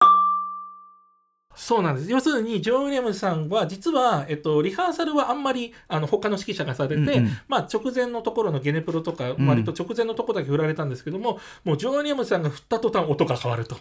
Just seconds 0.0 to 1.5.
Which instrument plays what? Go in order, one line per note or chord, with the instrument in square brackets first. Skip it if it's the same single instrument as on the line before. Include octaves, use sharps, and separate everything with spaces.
[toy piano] D6